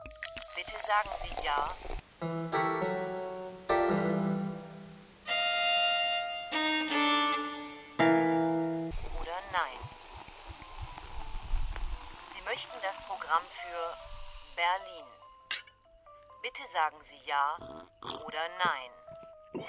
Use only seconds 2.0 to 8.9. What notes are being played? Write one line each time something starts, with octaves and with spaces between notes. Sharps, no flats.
E3
E4 G4 A4 A#4 B5 C#6
F#3
F4 G4 A4 A#4 D5 E5
G2 E3
D#5 F5
D#4
D4 A4
E3 A#4 F5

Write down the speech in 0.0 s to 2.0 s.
Bitte sagen Sie ja